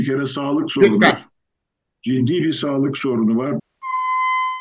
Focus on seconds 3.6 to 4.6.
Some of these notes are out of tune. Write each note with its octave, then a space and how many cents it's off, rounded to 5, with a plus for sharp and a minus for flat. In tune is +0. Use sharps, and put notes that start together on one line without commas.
C6 -35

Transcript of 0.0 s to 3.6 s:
Bir kere sağlık sorunu. Lütfen. Ciddi bir sağlık sorunu var.